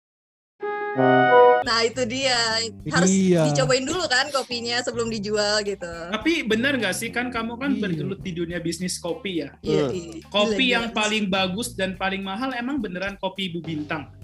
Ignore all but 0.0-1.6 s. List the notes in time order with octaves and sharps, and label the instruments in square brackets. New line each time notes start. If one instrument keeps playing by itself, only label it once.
[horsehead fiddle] G#4
[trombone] C3 [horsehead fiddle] D#5 F#5
[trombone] B4